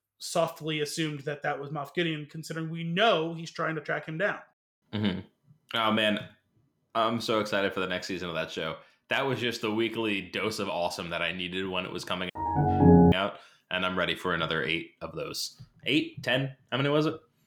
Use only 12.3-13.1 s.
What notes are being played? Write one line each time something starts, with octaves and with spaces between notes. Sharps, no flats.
A#5
G#5
F#1 F#5
F2 C#3 F3 G#5